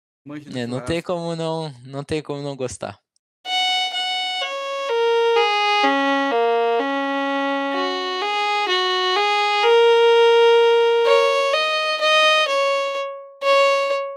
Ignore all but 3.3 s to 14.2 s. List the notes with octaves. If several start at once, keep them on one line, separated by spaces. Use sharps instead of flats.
F#5
F#5
C#5
A#4
G#4
C#4
A#3
C#4
F#4
G#4
F#4
G#4
A#4
C#5
D#5
D#5
C#5
C#5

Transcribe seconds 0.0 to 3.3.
É, não tem como não, não tem como não gostar.